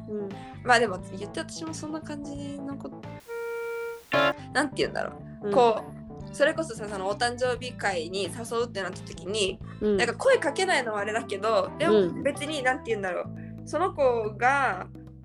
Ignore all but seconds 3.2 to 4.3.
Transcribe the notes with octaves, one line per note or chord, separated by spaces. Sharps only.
A#4
D3 C#4 E4 F4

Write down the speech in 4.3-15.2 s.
なんて言うんだろう、うん。こうそれこそさそのお誕生日会に誘うってなった時に、うん。なんか声かけないのはあれだけどでもうん。別になんて言うんだろう。その子が